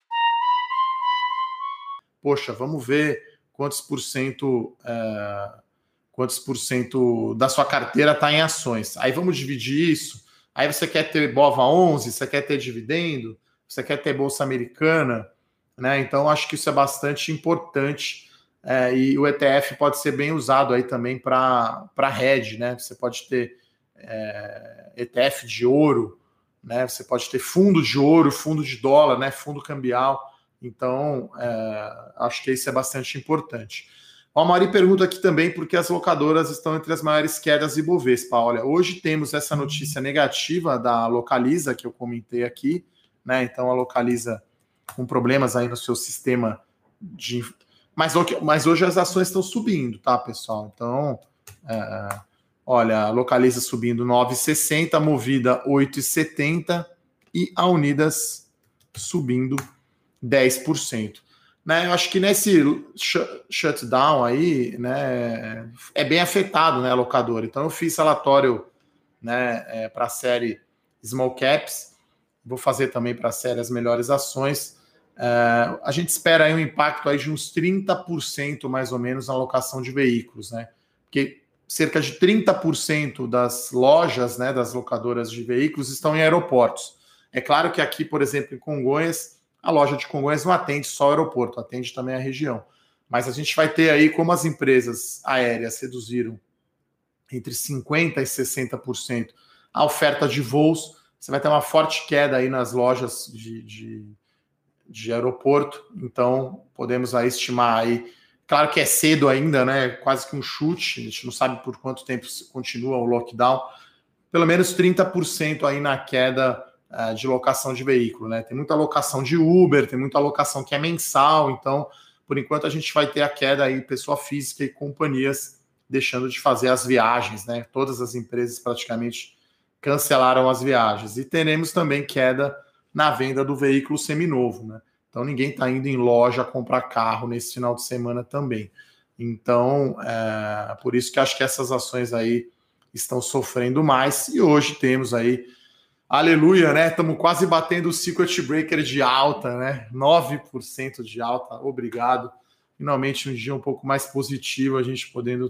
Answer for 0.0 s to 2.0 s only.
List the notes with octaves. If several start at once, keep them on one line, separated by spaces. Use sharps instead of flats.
A#5
B5
C6
B5
C6
C#6